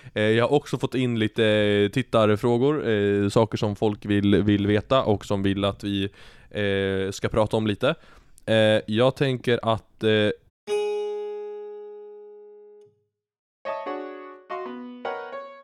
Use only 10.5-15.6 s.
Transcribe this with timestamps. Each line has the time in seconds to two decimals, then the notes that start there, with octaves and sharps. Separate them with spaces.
10.68 G#3 G#4
13.65 C#5 D#5 E5 A5 D#6
13.86 D4 F#4 G#4 C#5 F#5
14.50 F#4 D#5 F5 C6 C#6
14.66 B3
15.05 A#4 B4 C#5 D#5 F#5 G5
15.32 C#5